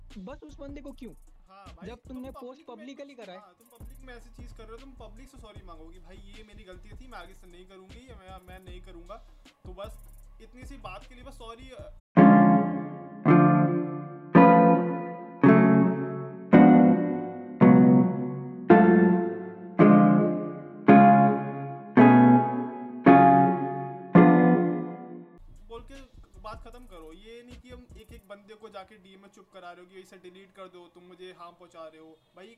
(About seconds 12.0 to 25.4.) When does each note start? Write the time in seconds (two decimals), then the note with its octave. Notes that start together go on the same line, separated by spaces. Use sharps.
12.17 F2 D3 G#3 C#4 F4
13.26 D2 D3 F3
14.35 F3 A3 C#4 F4 B4
15.43 C#3 F#3 A3
16.53 G#2 F3 B3 D4 F#4
17.61 C#2 B2 F#3 B3
18.70 G#2 F#3 A3 F4 A4
19.79 F2 D3 F3 G#3
20.88 C#3 G#3 C#4 F4 G#4
21.97 B2 A3 C#4 G#4
23.06 C#3 F#3 C#4 F4 G#4
24.15 F3 B3 D4 F4 G#4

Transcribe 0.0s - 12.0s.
बस उस बंदे को क्यों हाँ जब तुमने public post में- publicly करा है। हाँ, तुम पब्लिक में ऐसी चीज़ कर रहे हो तुम पब्लिक से सॉरी मांगोगी भाई ये मेरी गलती थी मैं आगे से नहीं करूँगी या मैं मैं नहीं करूँगा तो बस इतनी सी बात के लिए बस सॉरी